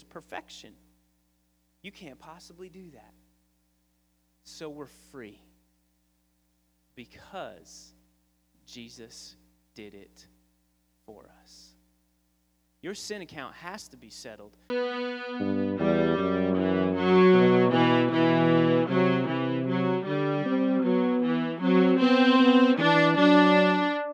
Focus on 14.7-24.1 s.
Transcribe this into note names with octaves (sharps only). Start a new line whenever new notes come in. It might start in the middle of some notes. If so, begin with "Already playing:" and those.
Already playing: B3
G2
E2 G3
F#2
E3
F#3
B2
B2 E3
B2 E3
C3 F#3
C3 E3
F#3
D3 G3
C4
F#3 B3
E3
F#3 C4
B3 C4
B3
E3 D4
F#3 D4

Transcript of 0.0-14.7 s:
perfection. You can't possibly do that. So we're free because Jesus did it for us. Your sin account has to be settled